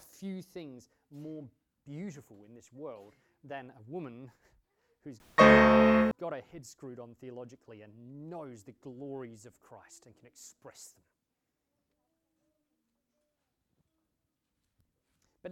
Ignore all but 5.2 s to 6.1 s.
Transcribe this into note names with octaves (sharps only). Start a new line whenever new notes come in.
D2 A3 C5 D#5 C#6 A#6